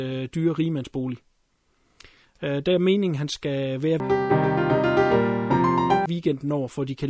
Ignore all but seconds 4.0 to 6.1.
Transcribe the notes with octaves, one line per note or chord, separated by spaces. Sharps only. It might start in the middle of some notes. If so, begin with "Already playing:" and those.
Already playing: C3 G3
G4
C3 D#3 G3 G4
G4
F4
C3 G3 D#4
F4
G4
A#2 G3 A#4
C3 F3 A#5
C6
A#5
G3 G5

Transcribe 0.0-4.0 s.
øh, dyre rigemandsbolig. Øh, der er meningen, han skal være